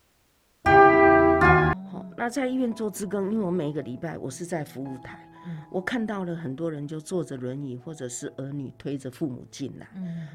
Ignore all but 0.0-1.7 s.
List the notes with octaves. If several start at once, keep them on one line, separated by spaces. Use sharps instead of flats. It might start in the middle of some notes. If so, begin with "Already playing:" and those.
E2 C#3 E4 G4
D#2 F4 F#4 G#5